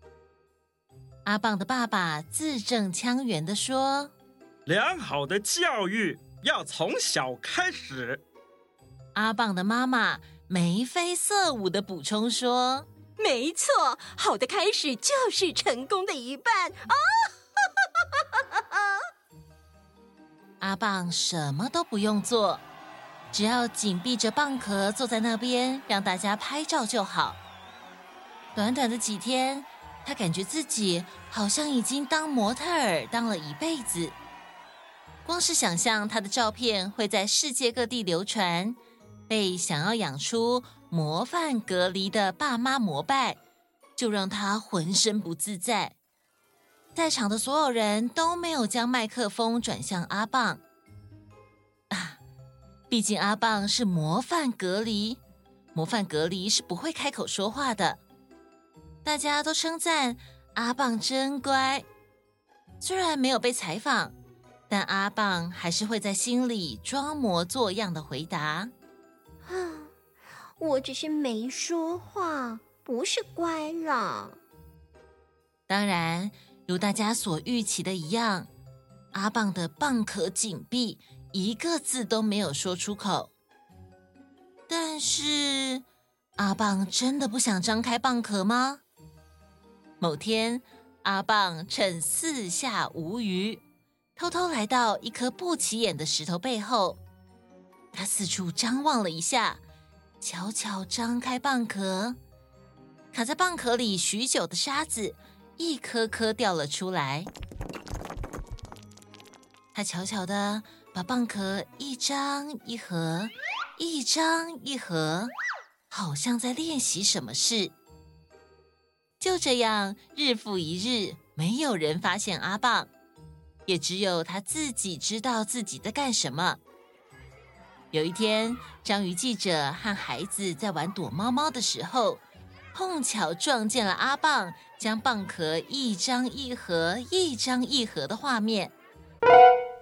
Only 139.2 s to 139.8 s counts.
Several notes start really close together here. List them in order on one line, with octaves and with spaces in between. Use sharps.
A#4 B4 F5 F#5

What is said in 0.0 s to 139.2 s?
阿棒的爸爸字正腔圆的说：“良好的教育要从小开始。”阿棒的妈妈眉飞色舞的补充说：“没错，好的开始就是成功的一半啊！”阿棒什么都不用做。只要紧闭着蚌壳，坐在那边让大家拍照就好。短短的几天，他感觉自己好像已经当模特儿当了一辈子。光是想象他的照片会在世界各地流传，被想要养出模范隔离的爸妈膜拜，就让他浑身不自在。在场的所有人都没有将麦克风转向阿棒。毕竟阿棒是模范隔离，模范隔离是不会开口说话的。大家都称赞阿棒真乖，虽然没有被采访，但阿棒还是会在心里装模作样的回答：“啊，我只是没说话，不是乖了。”当然，如大家所预期的一样，阿棒的蚌壳紧闭。一个字都没有说出口，但是阿棒真的不想张开蚌壳吗？某天，阿棒趁四下无鱼，偷偷来到一颗不起眼的石头背后。他四处张望了一下，悄悄张开蚌壳，卡在蚌壳里许久的沙子一颗颗掉了出来。他悄悄地。把蚌壳一张一合，一张一合，好像在练习什么事。就这样，日复一日，没有人发现阿棒，也只有他自己知道自己在干什么。有一天，章鱼记者和孩子在玩躲猫猫的时候，碰巧撞见了阿棒将蚌壳一张一合、一张一合的画面。